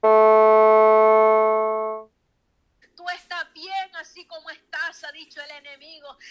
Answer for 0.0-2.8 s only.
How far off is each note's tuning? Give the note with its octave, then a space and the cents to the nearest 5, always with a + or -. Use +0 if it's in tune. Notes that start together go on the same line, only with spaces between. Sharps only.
A3 -15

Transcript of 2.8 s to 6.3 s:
Tú estás bien así como estás, ha dicho el enemigo.